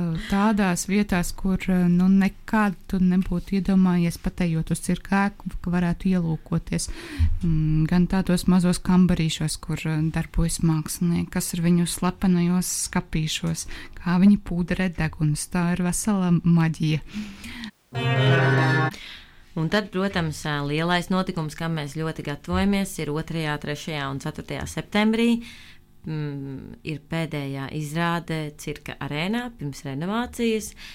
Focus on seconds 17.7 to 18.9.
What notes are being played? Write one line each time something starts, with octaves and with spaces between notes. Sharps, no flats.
C3 A#3
G#3
E3
D#3
D#3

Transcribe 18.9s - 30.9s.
Un tad, protams, lielais notikums, kam mēs ļoti gatavojamies, ir 2., 3. un 4. septembrī mm, ir pēdējā izrāde Cirka arēnā pirms renovācijas.